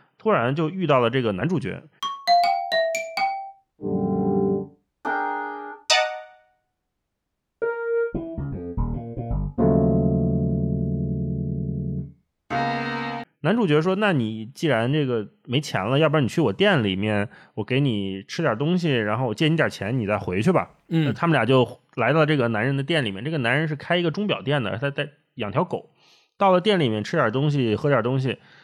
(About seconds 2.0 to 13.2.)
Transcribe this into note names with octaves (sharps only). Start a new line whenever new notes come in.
C#6
F5
G5
E5
D7
G5
A#1 F#2 D3 G3
D4 G#4 A#4 G5
D#5 F#5 A5 A#5 D6 D#6
A#4
E3
C#2
F2
D#1
A#2
A#2
G1
D#2 C#3 F3 F#3 G#3 A3
C#2 A#3 B3